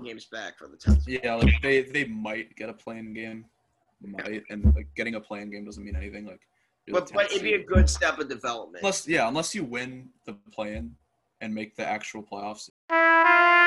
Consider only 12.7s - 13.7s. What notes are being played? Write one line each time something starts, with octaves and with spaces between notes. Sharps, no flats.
E4
F4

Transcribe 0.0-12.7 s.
games back from the ten. Yeah, like they they might get a play-in game, might, and like getting a play-in game doesn't mean anything. Like, but but it'd be a good step of development. Unless yeah, unless you win the play-in and make the actual playoffs,